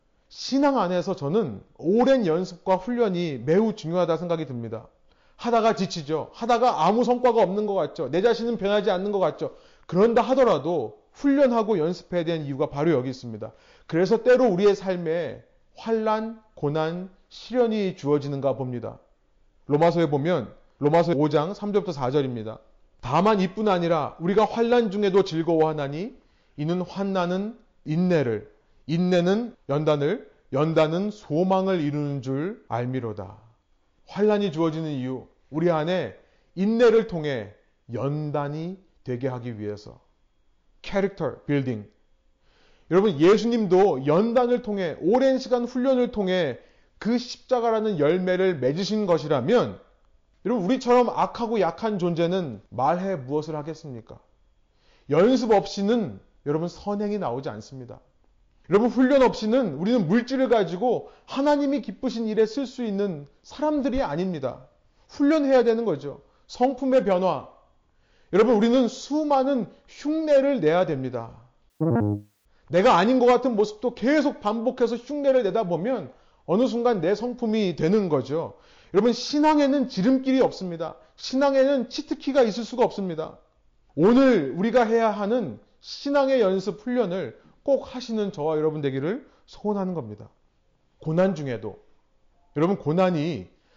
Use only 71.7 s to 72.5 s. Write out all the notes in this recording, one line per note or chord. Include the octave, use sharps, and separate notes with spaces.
D#3
E3
A#2
A#3
G#2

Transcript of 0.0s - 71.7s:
신앙 안에서 저는 오랜 연습과 훈련이 매우 중요하다 생각이 듭니다. 하다가 지치죠. 하다가 아무 성과가 없는 것 같죠. 내 자신은 변하지 않는 것 같죠. 그런다 하더라도 훈련하고 연습해야 되는 이유가 바로 여기 있습니다. 그래서 때로 우리의 삶에 환란, 고난, 시련이 주어지는가 봅니다. 로마서에 보면 로마서 5장 3절부터 4절입니다. 다만 이뿐 아니라 우리가 환란 중에도 즐거워하나니 이는 환난은 인내를 인내는 연단을 연단은 소망을 이루는 줄 알미로다. 환란이 주어지는 이유 우리 안에 인내를 통해 연단이 되게 하기 위해서 캐릭터 빌딩 여러분 예수님도 연단을 통해 오랜 시간 훈련을 통해 그 십자가라는 열매를 맺으신 것이라면 여러분 우리처럼 악하고 약한 존재는 말해 무엇을 하겠습니까? 연습 없이는 여러분 선행이 나오지 않습니다. 여러분 훈련 없이는 우리는 물질을 가지고 하나님이 기쁘신 일에 쓸 수 있는 사람들이 아닙니다. 훈련해야 되는 거죠. 성품의 변화. 여러분 우리는 수많은 흉내를 내야 됩니다.